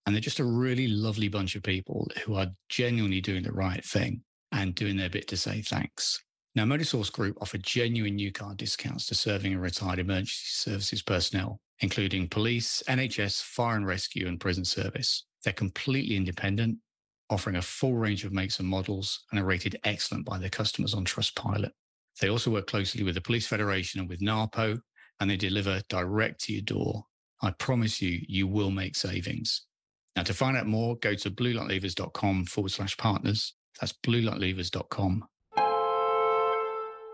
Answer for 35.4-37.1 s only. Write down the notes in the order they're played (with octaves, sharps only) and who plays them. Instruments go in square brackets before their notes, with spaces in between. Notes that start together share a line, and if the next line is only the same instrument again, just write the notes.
[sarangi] A4 [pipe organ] C5 F5 C6 [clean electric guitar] G#5